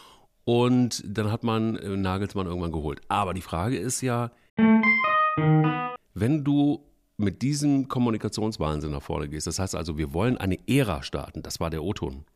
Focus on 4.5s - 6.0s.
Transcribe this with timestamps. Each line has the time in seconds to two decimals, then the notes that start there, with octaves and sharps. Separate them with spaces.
4.59 A3
4.83 C6
5.04 D#5
5.38 D#3
5.64 B3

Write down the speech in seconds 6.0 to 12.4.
wenn du mit diesem Kommunikationswahnsinn nach vorne gehst, das heißt also, wir wollen eine Ära starten, das war der O-Ton.